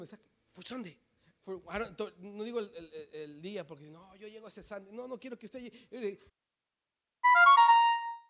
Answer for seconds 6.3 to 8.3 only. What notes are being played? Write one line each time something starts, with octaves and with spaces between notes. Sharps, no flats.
B5
F5
C#6
A#5
A#5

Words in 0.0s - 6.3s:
mensaje. For Sunday. For- no digo el, día porque no, yo llego a ese Sunday. No, no quiero que usted llegue.